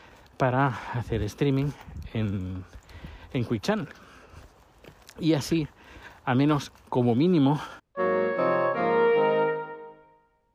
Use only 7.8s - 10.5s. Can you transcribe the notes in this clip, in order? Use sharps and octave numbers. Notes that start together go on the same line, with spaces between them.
G#2 F#3 A#3 C#5
C3 F3 C4 D#4
G#2 F3 A#3 A#4
D#3 G#3 C4 D#4